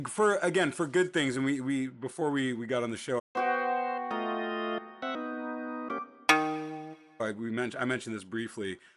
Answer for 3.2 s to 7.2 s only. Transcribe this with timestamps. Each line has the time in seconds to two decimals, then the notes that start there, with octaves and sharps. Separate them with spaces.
3.35 B3 F#4 C5 G5
4.11 A3 F4 D#5 A#5
5.02 C4 E5 F#5
5.15 B3 D#4
5.90 A#3 C#4 G4 D6
6.29 D#3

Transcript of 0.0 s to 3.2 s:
for again for good things, and we we before we we got on the show,